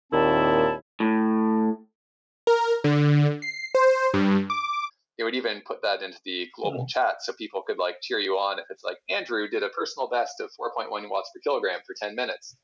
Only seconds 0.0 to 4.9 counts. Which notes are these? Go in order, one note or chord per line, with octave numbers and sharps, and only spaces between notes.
D#2 A#2 D#3 C4 E4 A5
A2
A#4
D3
C7
C5
G2
D6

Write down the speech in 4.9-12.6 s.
it would even put that into the global mm-hmm. chat so people could like cheer you on if it's like Andrew did a personal best of 4.1 watts per kilogram for 10 minutes.